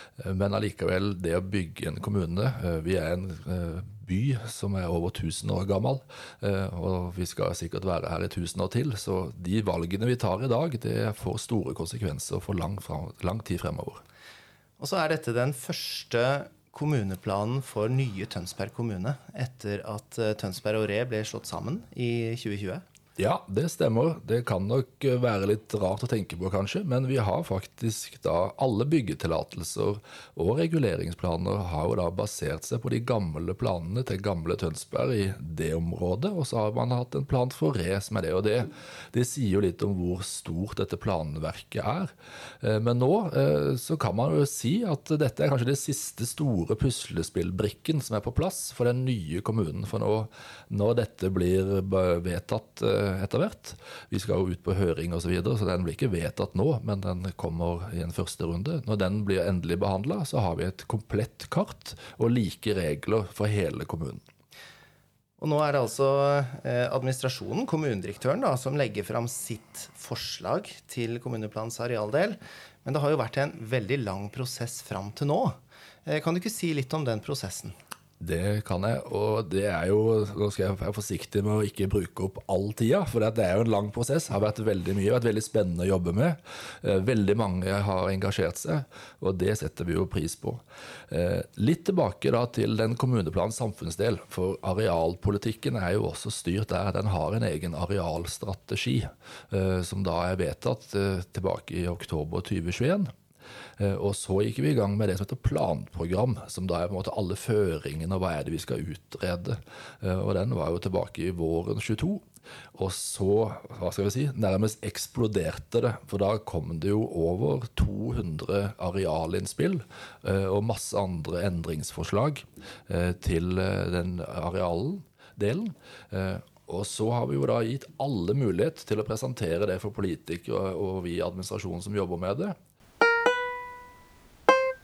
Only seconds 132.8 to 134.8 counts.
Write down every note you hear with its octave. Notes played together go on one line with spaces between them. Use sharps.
A#4
B4
C5